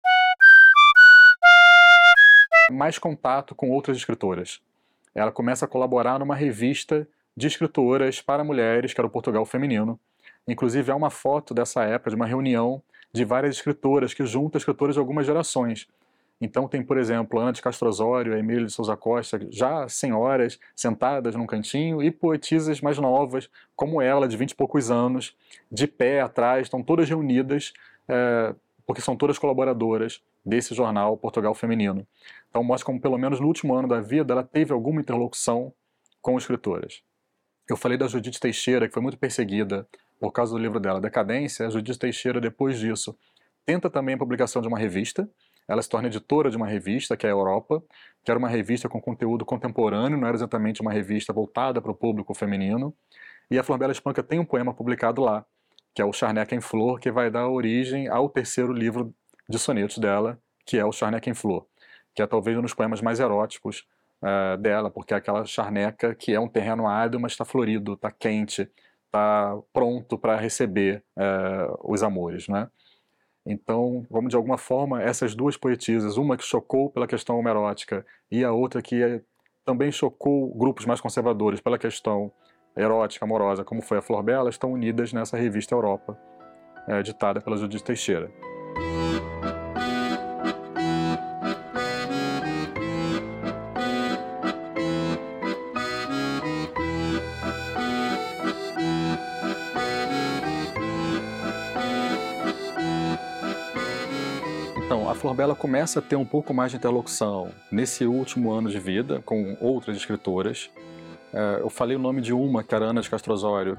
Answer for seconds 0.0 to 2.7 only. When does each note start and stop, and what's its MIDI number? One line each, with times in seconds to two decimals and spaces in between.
0.05 0.32 78
0.41 0.74 91
0.75 0.91 86
0.96 1.30 90
1.43 2.13 77
2.16 2.41 92
2.52 2.65 76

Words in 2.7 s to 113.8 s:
mais contato com outras escritoras ela começa a colaborar numa revista de escritoras para mulheres, que era o Portugal Feminino. Inclusive, há uma foto dessa época, de uma reunião de várias escritoras que juntam escritoras de algumas gerações. Então tem, por exemplo, Ana de Castro Osório, Emília de Souza Costa, já senhoras sentadas num cantinho, e poetisas mais novas, como ela, de vinte e poucos anos, de pé atrás, estão todas reunidas, é, porque são todas colaboradoras desse jornal Portugal Feminino. Então mostra como pelo menos no último ano da vida ela teve alguma interlocução com escritoras. Eu falei da Judite Teixeira, que foi muito perseguida por causa do livro dela, Decadência. A Judite Teixeira, depois disso, tenta também a publicação de uma revista. Ela se torna editora de uma revista, que é a Europa, que era uma revista com conteúdo contemporâneo, não era exatamente uma revista voltada para o público feminino. E a Flor Bela Espanca tem um poema publicado lá, que é o Charneca em Flor, que vai dar origem ao terceiro livro de sonetos dela, que é o Charneca em Flor, que é talvez um dos poemas mais eróticos uh, dela, porque é aquela charneca que é um terreno árido, mas está florido, está quente, está pronto para receber uh, os amores, né? Então, vamos de alguma forma, essas duas poetisas, uma que chocou pela questão homerótica e a outra que é, também chocou grupos mais conservadores pela questão erótica, amorosa, como foi a Flor Bela, estão unidas nessa revista Europa, é, ditada pela Judith Teixeira. Flor Bela começa a ter um pouco mais de interlocução nesse último ano de vida com outras escritoras. É, eu falei o nome de uma, que era Ana de Castro Osório,